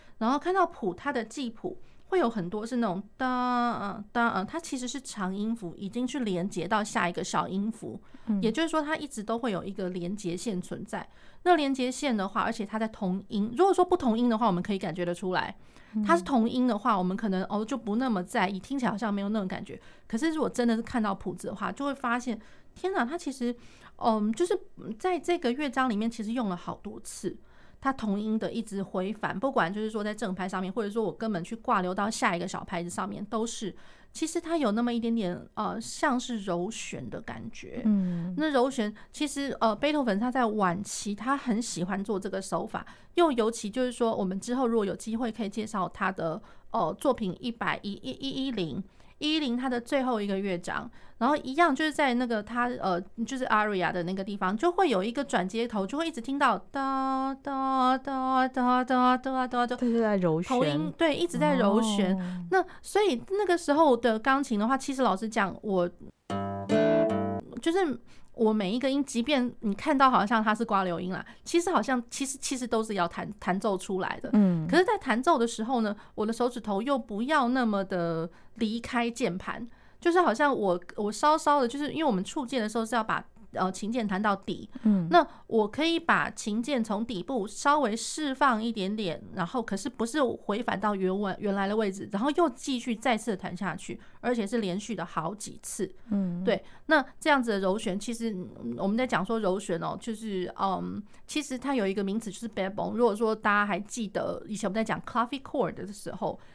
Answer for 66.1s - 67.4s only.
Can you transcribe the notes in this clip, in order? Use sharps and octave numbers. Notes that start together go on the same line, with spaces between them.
G2
E3 A3 D4
G2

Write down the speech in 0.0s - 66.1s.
然后看到谱它的记谱。会有很多是那种哒嗯哒嗯，它其实是长音符，已经去连接到下一个小音符，也就是说它一直都会有一个连接线存在。那连接线的话，而且它在同音，如果说不同音的话，我们可以感觉得出来。它是同音的话，我们可能哦就不那么在意，听起来好像没有那种感觉。可是如果真的是看到谱子的话，就会发现，天哪，它其实嗯，就是在这个乐章里面，其实用了好多次。它同音的一直回返，不管就是说在正拍上面，或者说我根本去挂留到下一个小拍子上面，都是其实它有那么一点点呃，像是柔弦的感觉。嗯，那柔弦其实呃，贝多芬他在晚期他很喜欢做这个手法，又尤其就是说，我们之后如果有机会可以介绍他的呃作品一百一一一一零。一零它的最后一个乐章，然后一样就是在那个它呃就是 aria 的那个地方，就会有一个转接头，就会一直听到哒哒哒哒哒哒哒，就是在柔弦，头音对，一直在柔弦。哦、那所以那个时候的钢琴的话，其实老实讲，我